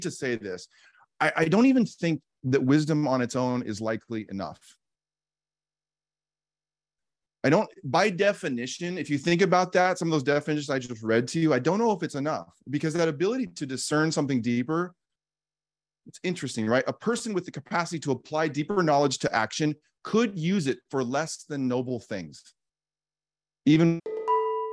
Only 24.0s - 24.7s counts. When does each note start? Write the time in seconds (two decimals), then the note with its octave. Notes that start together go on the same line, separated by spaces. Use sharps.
24.06 A4
24.17 A4
24.28 B5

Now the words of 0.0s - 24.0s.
to say this. I, I don't even think that wisdom on its own is likely enough. I don't, by definition, if you think about that, some of those definitions I just read to you, I don't know if it's enough because that ability to discern something deeper, it's interesting, right? A person with the capacity to apply deeper knowledge to action could use it for less than noble things, even